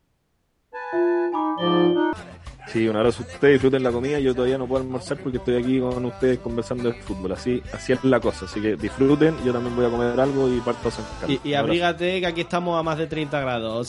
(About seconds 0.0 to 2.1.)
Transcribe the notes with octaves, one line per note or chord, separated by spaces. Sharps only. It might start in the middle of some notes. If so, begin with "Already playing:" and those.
B4 G#5 A5
F4 E5
D#4 G#5 B5 D6
G#2 F3 F4 D5 G7
D4 D#4